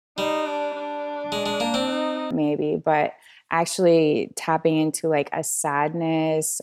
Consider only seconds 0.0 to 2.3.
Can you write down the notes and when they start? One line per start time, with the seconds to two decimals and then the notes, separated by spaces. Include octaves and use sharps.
0.18 G3 D#4
0.47 D4
0.75 D4
1.32 G#3
1.46 G#3
1.60 A#3
1.74 C4
1.89 D#4